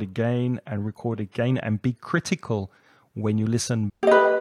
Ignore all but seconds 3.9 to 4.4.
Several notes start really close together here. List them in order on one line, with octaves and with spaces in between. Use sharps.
G4 D#5 B4